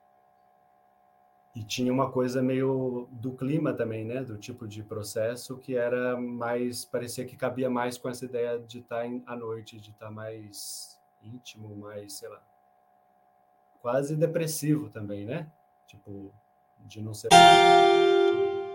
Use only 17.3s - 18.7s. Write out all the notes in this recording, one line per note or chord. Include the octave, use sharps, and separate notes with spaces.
F4 G4 A#5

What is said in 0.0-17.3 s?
e tinha uma coisa meio do clima também, né? Do tipo de processo que era mais parecia que cabia mais com essa ideia de estar à noite, de estar mais íntimo, mais sei lá, quase depressivo também, né? Tipo de não ser